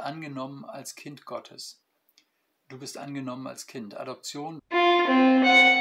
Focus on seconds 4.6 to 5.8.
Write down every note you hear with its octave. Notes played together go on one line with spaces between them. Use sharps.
F4
C4
F#5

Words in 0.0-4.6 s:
angenommen als Kind Gottes. Du bist angenommen als Kind. Adoption